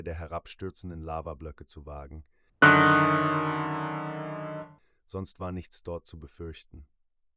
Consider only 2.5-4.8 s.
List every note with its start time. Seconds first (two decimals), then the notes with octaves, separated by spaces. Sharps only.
2.62 F#2 D3 D#3 F#6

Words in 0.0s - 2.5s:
der herabstürzenden Lavablöcke zu wagen,